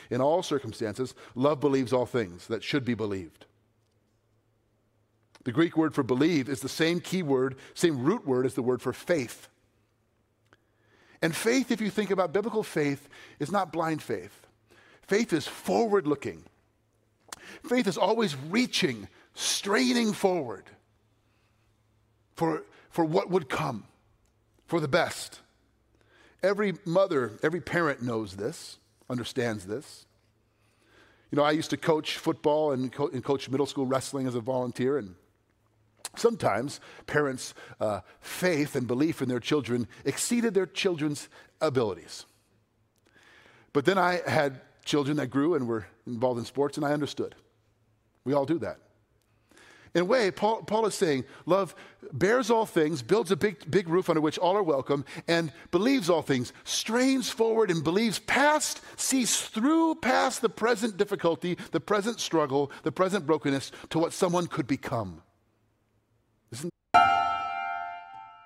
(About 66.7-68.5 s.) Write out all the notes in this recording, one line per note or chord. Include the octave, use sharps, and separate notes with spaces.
F5 G5 A5 E6 F6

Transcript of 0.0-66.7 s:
in all circumstances, love believes all things that should be believed. The Greek word for believe is the same key word, same root word as the word for faith. And faith, if you think about biblical faith, is not blind faith. Faith is forward looking. Faith is always reaching, straining forward for, for what would come, for the best. Every mother, every parent knows this, understands this. You know, I used to coach football and, co- and coach middle school wrestling as a volunteer, and Sometimes parents' uh, faith and belief in their children exceeded their children's abilities. But then I had children that grew and were involved in sports, and I understood. We all do that. In a way, Paul, Paul, is saying love bears all things, builds a big, big roof under which all are welcome, and believes all things, strains forward and believes past, sees through past the present difficulty, the present struggle, the present brokenness to what someone could become. Isn't